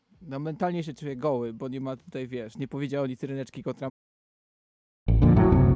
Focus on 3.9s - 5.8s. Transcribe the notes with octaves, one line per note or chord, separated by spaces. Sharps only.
A1
F2 A#2 D3
A2 F#3
C#2 F#2 C3